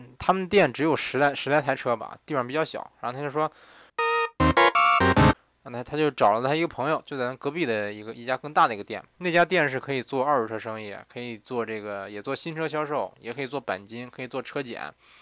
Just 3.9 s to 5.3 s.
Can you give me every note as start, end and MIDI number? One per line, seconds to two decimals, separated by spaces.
3.99 4.25 70
3.99 4.25 87
4.40 4.51 39
4.40 4.51 60
4.57 4.68 65
4.57 4.68 70
4.57 4.68 71
4.57 4.68 73
4.57 4.68 80
4.57 4.68 84
4.75 4.98 77
4.75 4.98 85
4.75 4.98 86
4.75 4.98 88
5.00 5.12 42
5.00 5.12 60
5.00 5.12 67
5.00 5.12 70
5.17 5.31 38
5.17 5.31 44
5.17 5.31 48
5.17 5.31 51
5.17 5.31 57